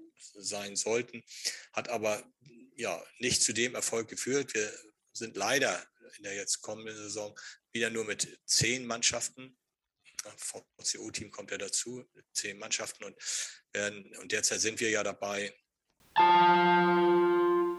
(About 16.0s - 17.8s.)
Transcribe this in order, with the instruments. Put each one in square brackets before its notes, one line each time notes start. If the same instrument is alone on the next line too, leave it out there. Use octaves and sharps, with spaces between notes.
[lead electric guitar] F4 A5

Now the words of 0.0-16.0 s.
sein sollten, hat aber ja nicht zu dem Erfolg geführt. Wir sind leider in der jetzt kommenden Saison wieder nur mit zehn Mannschaften VCO-Team kommt ja dazu, zehn Mannschaften und werden, und derzeit sind wir ja dabei,